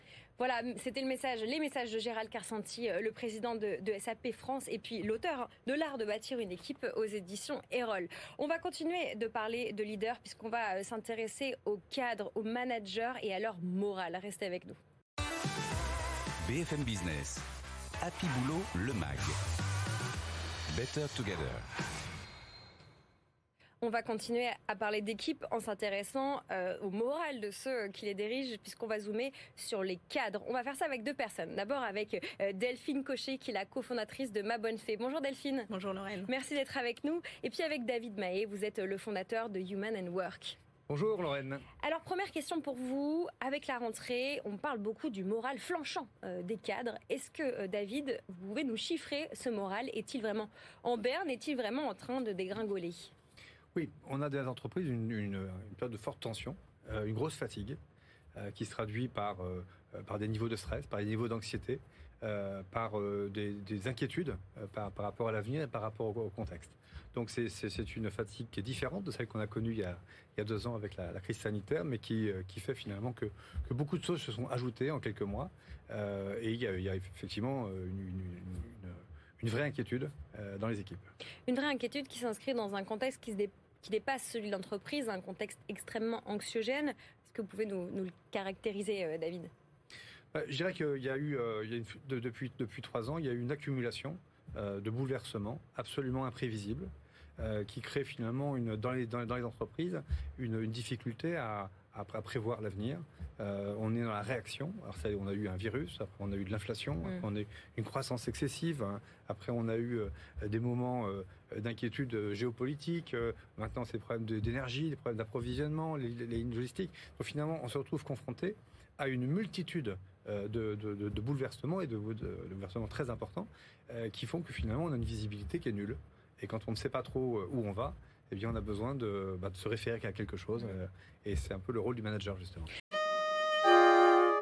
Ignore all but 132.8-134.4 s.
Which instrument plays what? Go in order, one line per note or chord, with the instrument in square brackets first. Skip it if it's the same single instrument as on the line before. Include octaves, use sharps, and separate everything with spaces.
[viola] D#5
[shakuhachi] F4 [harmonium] G#4 D5 [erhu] G5